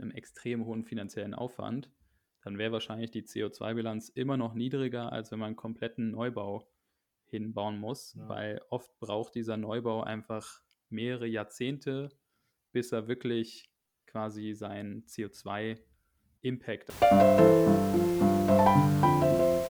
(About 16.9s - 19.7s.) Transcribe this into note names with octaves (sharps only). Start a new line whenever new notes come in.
D5 F5
G2
C5 E5
E3 A4 C5
G2
F3
G2
G2 C5 E5
A5
G5 B5
D3
F2 G5 B5
C5 E5
F2
C5 E5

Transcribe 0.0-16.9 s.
einem extrem hohen finanziellen Aufwand, dann wäre wahrscheinlich die CO2-Bilanz immer noch niedriger, als wenn man einen kompletten Neubau hinbauen muss, ja. weil oft braucht dieser Neubau einfach mehrere Jahrzehnte, bis er wirklich quasi seinen CO2-Impact